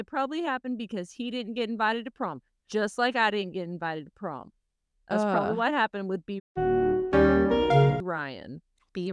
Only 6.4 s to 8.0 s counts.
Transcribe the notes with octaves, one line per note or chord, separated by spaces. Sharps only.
D#1 F#4
D#2 G3 C#4
B1 A#4
C#3 F5